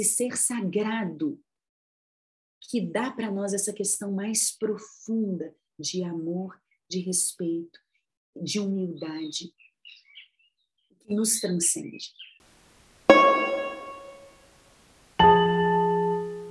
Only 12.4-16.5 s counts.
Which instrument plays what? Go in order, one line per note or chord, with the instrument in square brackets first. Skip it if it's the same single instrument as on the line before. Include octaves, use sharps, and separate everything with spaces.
[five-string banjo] C#5
[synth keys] F3 G#4 [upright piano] A5 F#7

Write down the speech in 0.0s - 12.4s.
ser sagrado que dá para nós essa questão mais profunda de amor, de respeito, de humildade, que nos transcende.